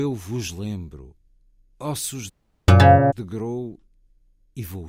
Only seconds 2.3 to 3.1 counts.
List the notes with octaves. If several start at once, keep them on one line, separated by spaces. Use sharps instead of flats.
F#2 A#2
C#3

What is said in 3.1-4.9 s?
de grou e voo